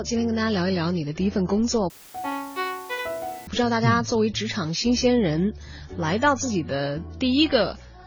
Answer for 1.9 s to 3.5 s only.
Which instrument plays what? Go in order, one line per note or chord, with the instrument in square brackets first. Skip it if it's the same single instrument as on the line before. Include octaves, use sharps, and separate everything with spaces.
[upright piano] F#5
[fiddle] C#4 [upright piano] A5
[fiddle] F#4
B4
[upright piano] E5
F#5